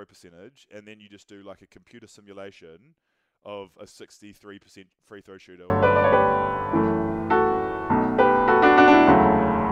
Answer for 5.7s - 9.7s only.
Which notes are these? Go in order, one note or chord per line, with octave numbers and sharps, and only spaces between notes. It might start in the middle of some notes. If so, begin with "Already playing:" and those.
Already playing: G1 G2 D3 F#3 A3 A4 C#5
B4 D5
D5
C#5
G4 B4
F#2 E3 A3
F#4 A4
B1 B2 A3
G4 B4
F#4 A4
D4 F#4
D4 F#4
D4
E4
E1 D2 C#3 F#3 A3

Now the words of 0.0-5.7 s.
percentage, and then you just do like a computer simulation of a 63% free throw shooter, or